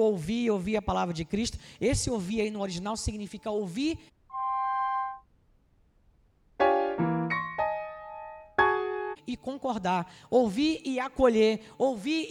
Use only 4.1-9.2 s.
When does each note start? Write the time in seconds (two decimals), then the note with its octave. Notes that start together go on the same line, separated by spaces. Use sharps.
4.32 G5 C6
6.59 D4 F4 G4 C#5 D5 G#5
6.98 E3 A#3
7.30 C6 C#6 A#6 C#7
7.58 D#5 G#5 A5
8.58 F#4 G#4 G#5 A5 C#6 G#6